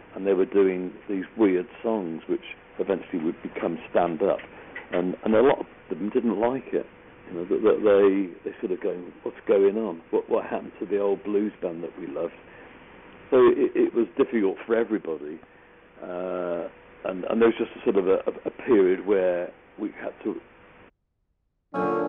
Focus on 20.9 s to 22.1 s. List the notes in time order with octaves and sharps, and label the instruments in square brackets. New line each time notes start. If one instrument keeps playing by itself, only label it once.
[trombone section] A#2 D3 [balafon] F#3 A4 [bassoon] C#4